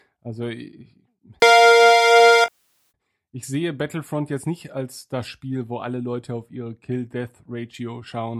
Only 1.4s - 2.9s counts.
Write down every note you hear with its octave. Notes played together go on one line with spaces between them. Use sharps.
A#4 F5